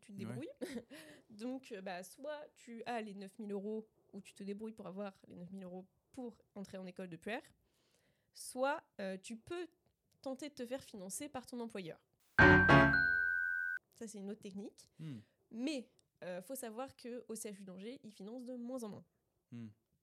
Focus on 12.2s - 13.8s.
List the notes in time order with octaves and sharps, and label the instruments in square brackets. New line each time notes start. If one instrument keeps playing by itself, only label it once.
[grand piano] G#1 F#2 D3 F#3 [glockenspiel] G6
[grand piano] D2 C#3 F3 A3 C#4
[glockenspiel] F#6